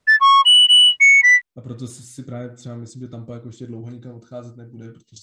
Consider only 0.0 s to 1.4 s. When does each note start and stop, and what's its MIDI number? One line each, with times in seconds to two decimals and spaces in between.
0.08 0.16 93
0.21 0.41 85
0.45 0.66 102
0.69 0.89 102
1.01 1.21 97
1.23 1.35 95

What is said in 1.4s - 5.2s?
a proto si, právě třeba myslím, že Tampa jako ještě dlouho nikam odcházet nebude, protože